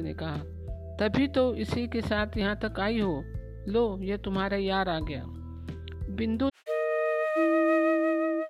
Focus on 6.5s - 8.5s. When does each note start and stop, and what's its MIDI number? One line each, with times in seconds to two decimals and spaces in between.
6.67 7.22 70
6.67 8.43 75
7.36 8.39 64